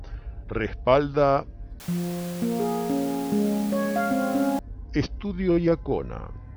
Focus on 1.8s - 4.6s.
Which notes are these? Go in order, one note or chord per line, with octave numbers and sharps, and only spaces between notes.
F3
A#3
G#4
C#4
G#3
C#5
F5
C4
C#4